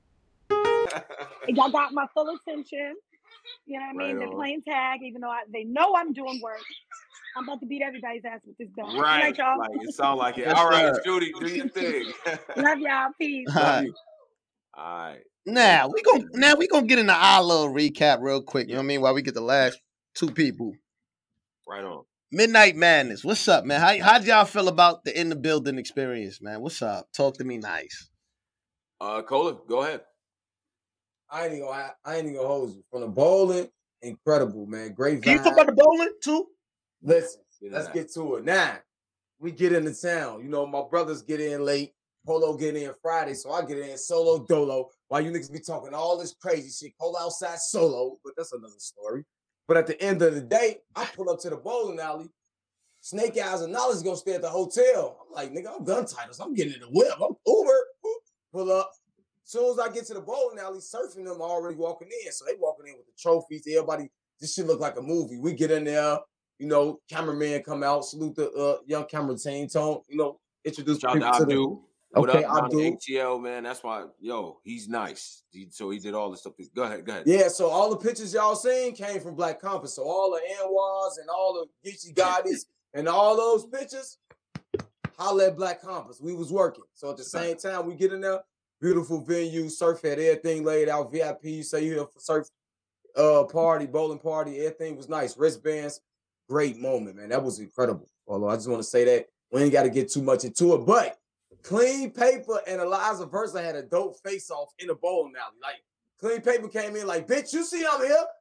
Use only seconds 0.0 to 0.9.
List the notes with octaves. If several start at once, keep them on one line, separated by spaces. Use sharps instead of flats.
G#4
A#4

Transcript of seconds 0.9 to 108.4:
Y'all got my full attention. You know what I right mean? They're on. playing tag, even though I, they know I'm doing work. I'm about to beat everybody's ass with this belt. Good Right. night, y'all. Like it sound like it. All right, sir. Judy, do your thing. Love y'all. Peace. Love you. All right. Now we gonna now we gonna get into our little recap real quick. You know what I mean? While we get the last two people. Right on. Midnight Madness. What's up, man? How how'd y'all feel about the in the building experience, man? What's up? Talk to me nice. Uh, Cola, go ahead. I ain't even gonna, I ain't even gonna hold you. From the bowling, incredible, man. Great Can you talk about the bowling too? Listen, let's get to it. Now, we get into town. You know, my brothers get in late. Polo get in Friday, so I get in solo dolo. While you niggas be talking all this crazy shit, Polo outside solo, but that's another story. But at the end of the day, I pull up to the bowling alley. Snake Eyes and Knowledge gonna stay at the hotel. I'm like, nigga, I'm gun titles. I'm getting in the whip. I'm Uber. pull up. soon as I get to the bowling alley, surfing them already walking in. So they walking in with the trophies. Everybody, this shit look like a movie. We get in there, you know, cameraman come out, salute the uh, young camera team, tone, you know, introduce Shout people to the Abdul. What Okay, up, Abdul. ATL, man? That's why, yo, he's nice. He, so he did all this stuff. Go ahead, go ahead. Yeah, so all the pictures y'all seen came from Black Compass. So all the Anwars and all the Geechi Gottis and all those pictures, holla at Black Compass. We was working. So at the same time, we get in there, beautiful venue, surf had everything laid out, VIP. You say you here for surf uh party, bowling party, everything was nice. Wristbands, great moment, man. That was incredible. Although I just want to say that we ain't got to get too much into it, but Clean Paper and Eliza Versa had a dope face off in the bowling alley. Like Clean Paper came in like, bitch, you see I'm here.